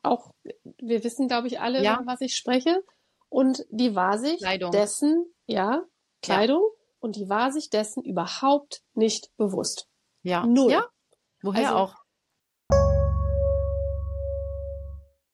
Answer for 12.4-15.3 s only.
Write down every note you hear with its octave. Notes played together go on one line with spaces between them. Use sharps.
C#2 F#2 C#5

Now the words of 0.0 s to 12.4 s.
auch, wir wissen, glaube ich, alle, ja. was ich spreche. Und die war sich Kleidung. dessen, ja, Kleidung, ja. und die war sich dessen überhaupt nicht bewusst. Ja. Null. Ja. Woher also, auch?